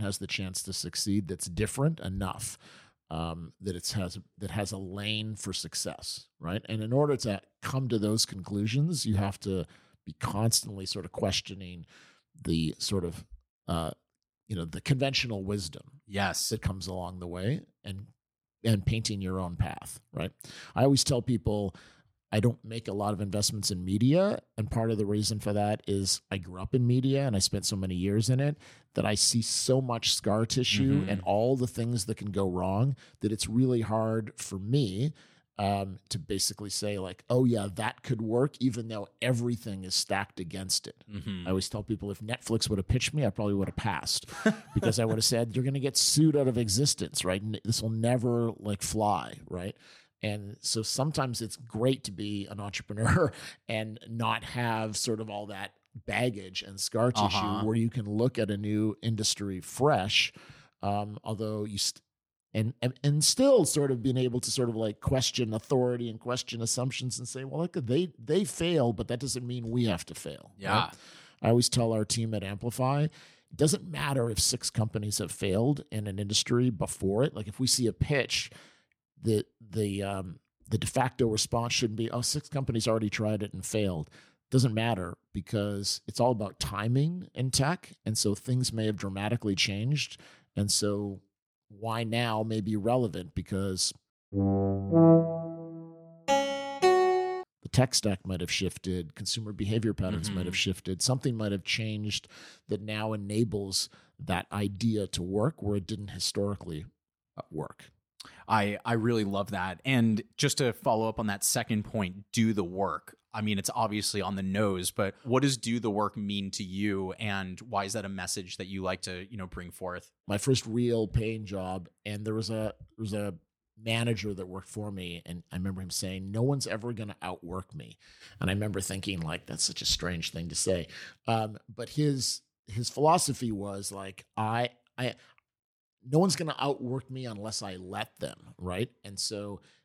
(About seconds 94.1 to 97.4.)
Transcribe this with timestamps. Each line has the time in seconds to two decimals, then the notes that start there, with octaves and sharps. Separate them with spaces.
94.34 G2
94.91 E3
96.28 C#4
96.82 F#4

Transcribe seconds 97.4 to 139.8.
the tech stack might have shifted, consumer behavior patterns mm-hmm. might have shifted, something might have changed that now enables that idea to work where it didn't historically uh, work. I I really love that. And just to follow up on that second point, do the work. I mean, it's obviously on the nose, but what does do the work mean to you and why is that a message that you like to, you know, bring forth? My first real paying job and there was a there was a manager that worked for me and I remember him saying no one's ever going to outwork me. And I remember thinking like that's such a strange thing to say. Um, but his his philosophy was like I I no one's going to outwork me unless I let them, right? And so,